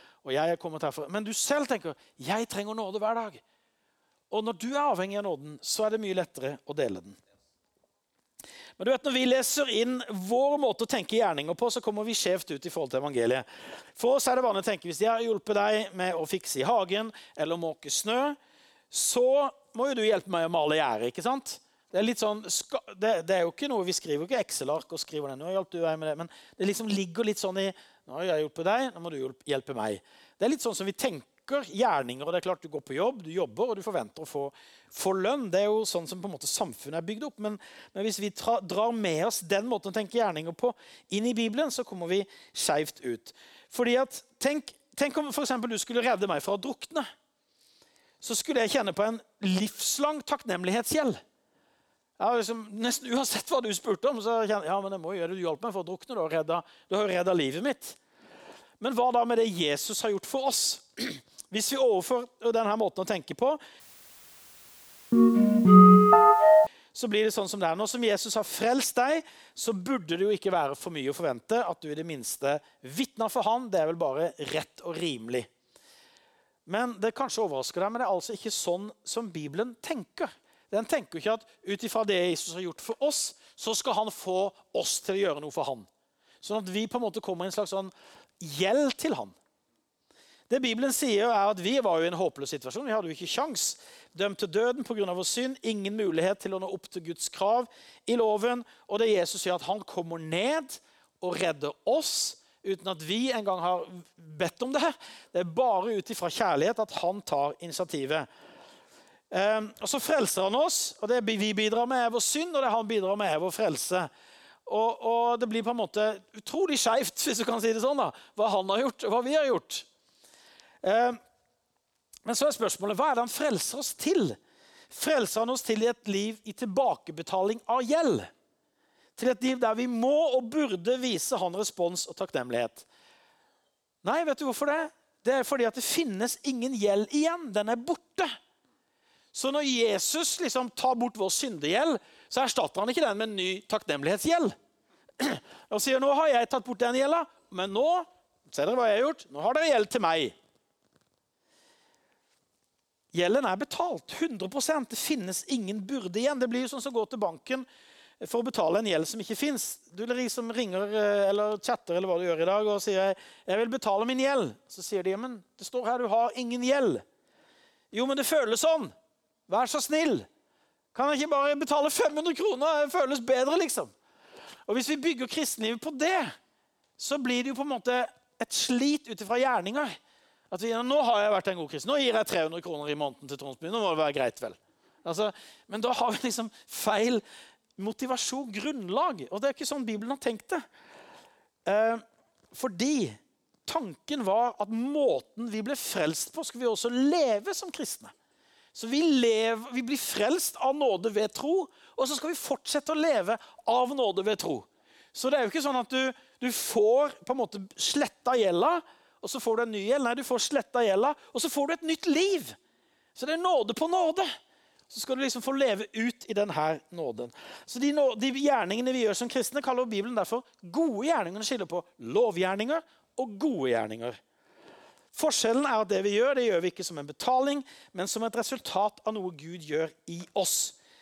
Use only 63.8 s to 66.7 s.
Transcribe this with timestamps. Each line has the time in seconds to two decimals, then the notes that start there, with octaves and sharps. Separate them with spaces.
65.12 A#3 F#4
65.33 G#3
65.65 F#3 G#4
66.13 F5 A5
66.39 D#5